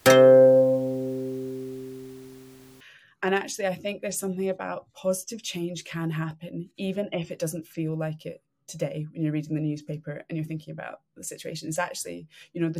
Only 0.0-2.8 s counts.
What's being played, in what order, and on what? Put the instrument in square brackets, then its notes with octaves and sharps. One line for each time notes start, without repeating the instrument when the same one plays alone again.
[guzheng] C3 C5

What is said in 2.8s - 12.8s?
And actually, I think there's something about positive change can happen, even if it doesn't feel like it today when you're reading the newspaper and you're thinking about the situation is actually, you know, the